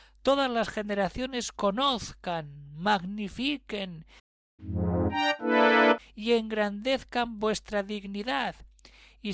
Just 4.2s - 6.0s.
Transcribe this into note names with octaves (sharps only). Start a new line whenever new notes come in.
F2 G#2
D4 G5 A#5
A#3 D4 E4 A4 B4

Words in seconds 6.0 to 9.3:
y engrandezcan vuestra dignidad y